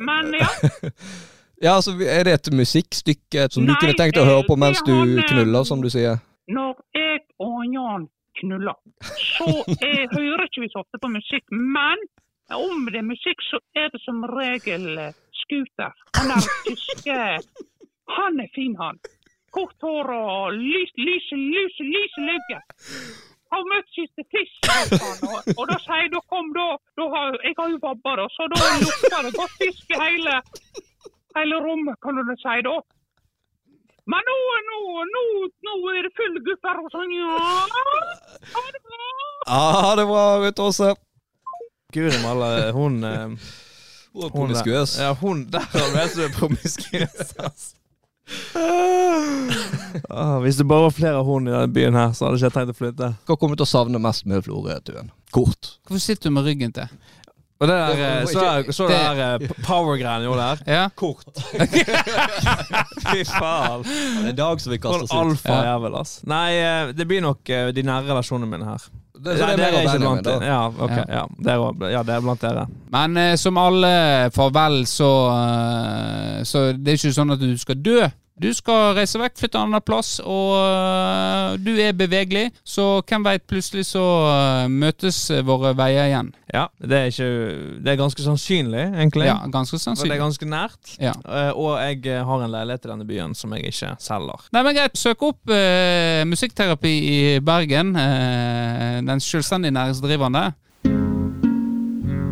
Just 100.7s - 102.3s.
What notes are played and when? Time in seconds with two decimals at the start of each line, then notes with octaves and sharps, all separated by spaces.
100.84 F#1 F2 C#3 G#3 C4
101.43 A#3 C#4
102.01 G#1 F#2 C#3